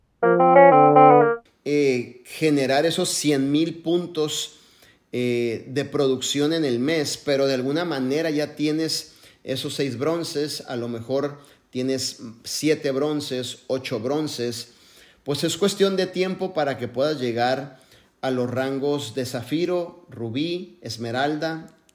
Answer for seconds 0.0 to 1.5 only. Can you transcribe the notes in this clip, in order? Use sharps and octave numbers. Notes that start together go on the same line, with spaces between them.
F3 A#3
C4
C#4
D3 C4
C4
B3
A#3